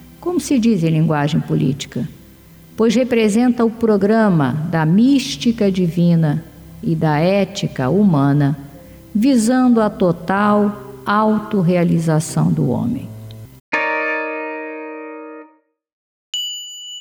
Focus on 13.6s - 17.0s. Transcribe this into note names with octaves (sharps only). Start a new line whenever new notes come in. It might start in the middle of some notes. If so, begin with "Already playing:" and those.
D#4 A#4 C#5 D5
F#7